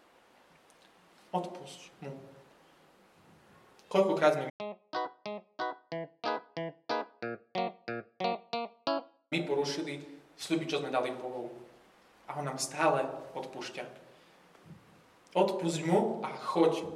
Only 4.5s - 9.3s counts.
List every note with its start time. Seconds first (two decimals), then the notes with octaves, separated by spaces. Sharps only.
4.60 G#3
4.93 D#4 F#4 B4
5.26 G#3
5.59 D#4 F#4 B4
5.92 E3
6.24 A#3 D#4 G#4 B4
6.57 E3
6.89 A#3 D#4 G#4 B4
7.22 A#2
7.55 F#3 A#3
7.88 A#2
8.20 F#3 A#3
8.53 A#3
8.87 C#4 E4